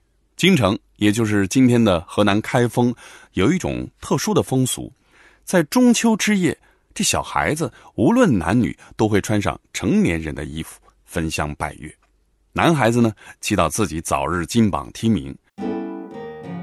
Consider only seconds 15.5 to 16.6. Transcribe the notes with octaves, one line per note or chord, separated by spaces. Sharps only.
G3 B3 C#4 E4 A4
D#2 A#3
C#3 F3 F#4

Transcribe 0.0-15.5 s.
京城，也就是今天的河南开封，有一种特殊的风俗。在中秋之夜，这小孩子无论男女都会穿上成年人的衣服，焚香拜月。男孩子呢，祈祷自己早日金榜题名；